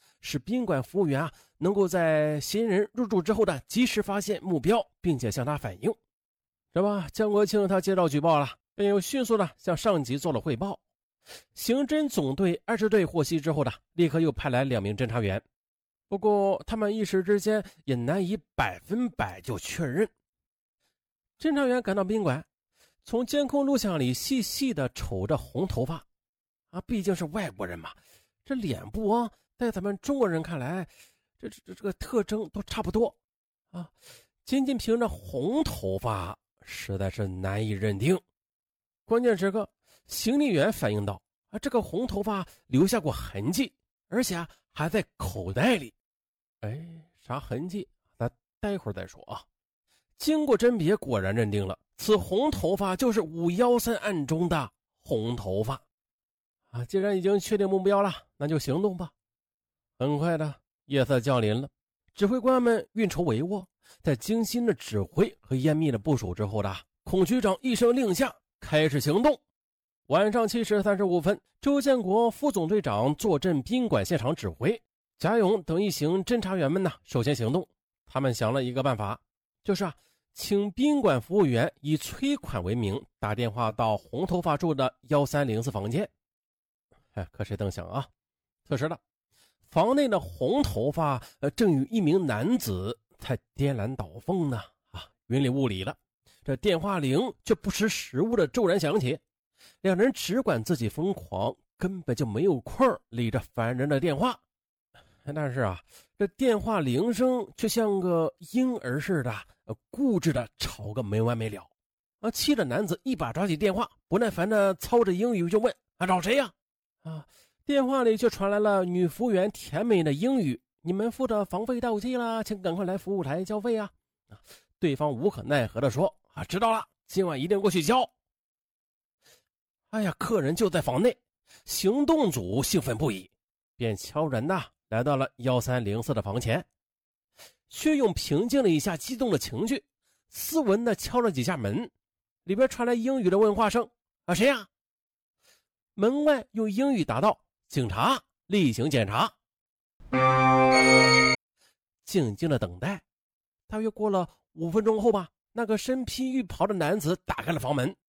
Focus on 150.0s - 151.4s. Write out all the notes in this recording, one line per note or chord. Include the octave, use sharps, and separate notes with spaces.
C3 C4 D6
A#4 D#5 C#7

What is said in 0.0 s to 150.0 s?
使宾馆服务员啊能够在嫌疑人入住之后的及时发现目标，并且向他反映，是吧？江国庆他接到举报了，便又迅速的向上级做了汇报。刑侦总队二支队获悉之后呢，立刻又派来两名侦查员，不过他们一时之间也难以百分百就确认。侦查员赶到宾馆，从监控录像里细细的瞅着红头发，啊，毕竟是外国人嘛，这脸部啊，在咱们中国人看来，这这这这个特征都差不多啊，仅仅凭着红头发，实在是难以认定。关键时刻。行李员反映到：“啊，这个红头发留下过痕迹，而且啊还在口袋里。哎，啥痕迹？咱待会儿再说啊。”经过甄别，果然认定了此红头发就是五幺三案中的红头发。啊，既然已经确定目标了，那就行动吧。很快的，夜色降临了，指挥官们运筹帷幄，在精心的指挥和严密的部署之后的，孔局长一声令下，开始行动。晚上七时三十五分，周建国副总队长坐镇宾馆现场指挥，贾勇等一行侦查员们呢，首先行动。他们想了一个办法，就是啊，请宾馆服务员以催款为名打电话到红头发住的幺三零四房间。哎，可谁曾想啊，此时的房内的红头发呃正与一名男子在颠鸾倒凤呢，啊，云里雾里了。这电话铃却不识时务的骤然响起。两人只管自己疯狂，根本就没有空理这烦人的电话。但是啊，这电话铃声却像个婴儿似的，固执的吵个没完没了。啊，气的男子一把抓起电话，不耐烦的操着英语就问：“啊，找谁呀？”啊，电话里却传来了女服务员甜美的英语：“你们付的房费到期了，请赶快来服务台交费啊！”啊，对方无可奈何的说：“啊，知道了，今晚一定过去交。”哎呀，客人就在房内，行动组兴奋不已，便悄然的来到了幺三零四的房前，薛勇平静了一下激动的情绪，斯文的敲了几下门，里边传来英语的问话声：“啊，谁呀？”门外用英语答道：“警察，例行检查。”